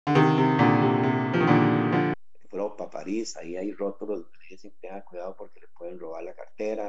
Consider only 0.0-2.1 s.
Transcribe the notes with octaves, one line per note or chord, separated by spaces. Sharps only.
D3
C3 D#3
C3
A#2 D3
C3
C3
F3
D#3
A#2 D3
D3 F3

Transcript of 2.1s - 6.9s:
Europa, París, ahí hay rótulos donde dicen tenga cuidado porque le pueden robar la cartera,